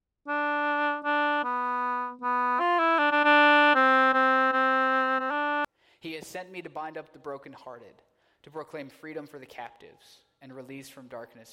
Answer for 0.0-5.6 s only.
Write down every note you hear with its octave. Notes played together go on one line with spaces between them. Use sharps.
D4
D4
B3
B3
F4
E4
D4
D4
D4
C4
C4
C4
C4
D4